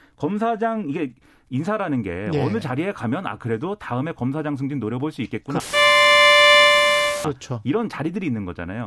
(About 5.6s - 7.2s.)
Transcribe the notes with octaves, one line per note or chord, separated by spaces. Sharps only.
D5 C6